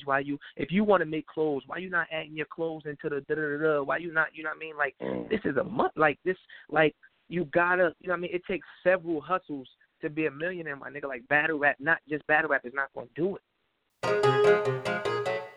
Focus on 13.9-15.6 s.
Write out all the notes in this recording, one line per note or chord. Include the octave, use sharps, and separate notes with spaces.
F3 G#3 A#4
C3 G#4
F3 G#3
C3
F3 G#3
A#2 G#4
F#3 A3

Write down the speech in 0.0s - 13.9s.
Why you, if you want to make clothes, why you not adding your clothes into the da da da? Why you not, you know what I mean? Like Mm. this is a month. Like this, like you gotta, you know what I mean? It takes several hustles to be a millionaire, my nigga. Like battle rap, not just battle rap is not gonna do it.